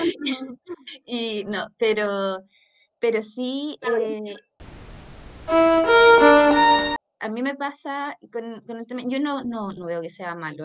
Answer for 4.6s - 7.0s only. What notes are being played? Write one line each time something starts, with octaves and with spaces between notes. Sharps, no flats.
E4
A#4
D4
A#5